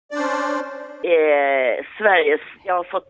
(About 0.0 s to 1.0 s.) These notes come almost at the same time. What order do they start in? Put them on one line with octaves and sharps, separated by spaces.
D5 D4 C5 C#4